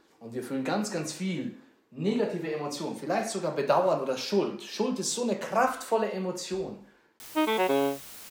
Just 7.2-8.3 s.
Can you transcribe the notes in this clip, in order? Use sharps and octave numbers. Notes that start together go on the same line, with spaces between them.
D#4
A3
F#3
C#3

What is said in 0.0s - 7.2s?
und wir fühlen ganz, ganz viel negative Emotionen, vielleicht sogar Bedauern oder Schuld. Schuld ist so eine kraftvolle Emotion,